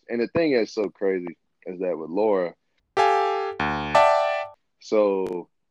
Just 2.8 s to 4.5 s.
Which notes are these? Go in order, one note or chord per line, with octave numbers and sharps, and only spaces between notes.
G4 A4 F5 G#5
D2
D5 E5 F#5 G5 A5 D6